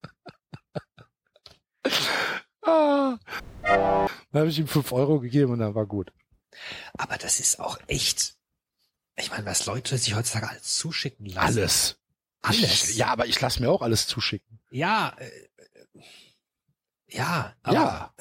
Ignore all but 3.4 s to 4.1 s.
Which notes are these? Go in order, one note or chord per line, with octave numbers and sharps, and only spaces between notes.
G2 E3 G3 D#5 F5